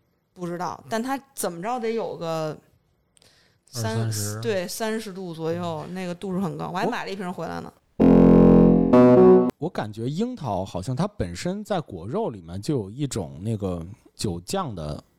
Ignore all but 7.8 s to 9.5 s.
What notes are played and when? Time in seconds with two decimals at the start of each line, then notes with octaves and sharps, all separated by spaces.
8.00 F1
8.93 B2
9.17 F#3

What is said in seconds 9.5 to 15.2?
我感觉樱桃好像它本身在果肉里面就有一种那个酒酱的